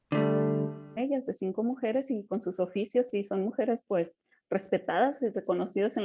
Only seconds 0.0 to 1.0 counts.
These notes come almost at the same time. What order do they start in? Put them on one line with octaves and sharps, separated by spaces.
D3 A3 G3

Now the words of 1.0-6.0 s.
ellas, de cinco mujeres y con sus oficios, y son mujeres pues respetadas y reconocidas en